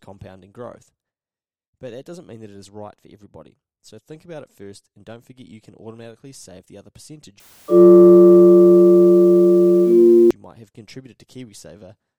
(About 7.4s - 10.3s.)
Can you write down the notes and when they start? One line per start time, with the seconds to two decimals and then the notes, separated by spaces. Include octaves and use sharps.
7.68 F#3 F4 G4 A4 D5 D6
9.85 A#3 F4 B4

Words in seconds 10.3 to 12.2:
you might have contributed to KiwiSaver